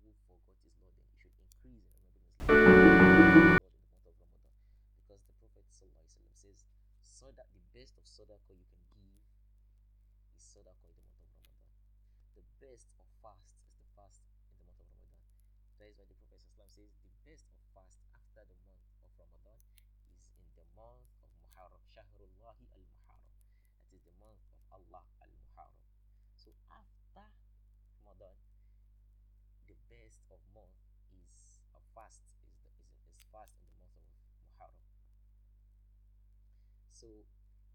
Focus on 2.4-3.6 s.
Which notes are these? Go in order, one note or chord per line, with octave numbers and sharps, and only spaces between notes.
A3 D4 F#4
F#2
E3
F#2
E3
E3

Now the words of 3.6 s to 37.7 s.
Lord in the month of Ramadan. Because the Prophet ﷺ says, so that the best of sadaqah you can give is sadaqah in the month of Ramadan. The best of fast is the fast in the month of Ramadan. That is why the Prophet says the best of fast after the month of Ramadan is in the month of Muharram, Shahrullahi al-Muharram it is the month of Allah al Muharram. So after Ramadan, the best of month is a fast is the, is, is fast in the month of Muharram. So